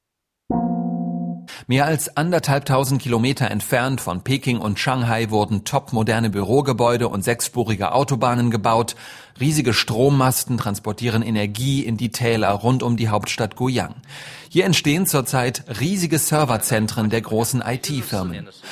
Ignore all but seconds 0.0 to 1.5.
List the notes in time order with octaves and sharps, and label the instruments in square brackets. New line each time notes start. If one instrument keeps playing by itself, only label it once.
[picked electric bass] F3 A#3 B3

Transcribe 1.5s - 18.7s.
Mehr als anderthalbtausend Kilometer entfernt von Peking und Shanghai wurden topmoderne Bürogebäude und sechsspurige Autobahnen gebaut. Riesige Strommasten transportieren Energie in die Täler rund um die Hauptstadt Guiyang. Hier entstehen zurzeit riesige Serverzentren der großen IT-Firmen.